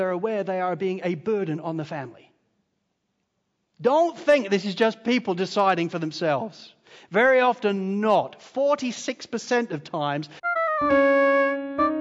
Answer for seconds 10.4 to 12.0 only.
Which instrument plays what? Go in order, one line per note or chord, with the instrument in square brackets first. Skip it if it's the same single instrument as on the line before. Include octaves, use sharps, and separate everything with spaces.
[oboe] F5
E5
D#5
[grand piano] D4 [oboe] D5
[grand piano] C#4 [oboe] C#5
[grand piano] D#4 [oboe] D5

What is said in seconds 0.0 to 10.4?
they're aware they are being a burden on the family. Don't think this is just people deciding for themselves. Very often not. 46% of times,